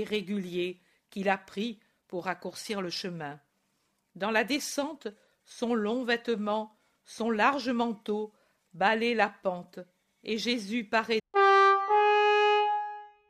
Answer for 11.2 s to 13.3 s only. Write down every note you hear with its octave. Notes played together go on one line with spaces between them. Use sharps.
G4
G#4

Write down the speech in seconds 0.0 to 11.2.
réguliers qu'il a pris pour raccourcir le chemin. Dans la descente, son long vêtement, son large manteau balaient la pente, et Jésus paraît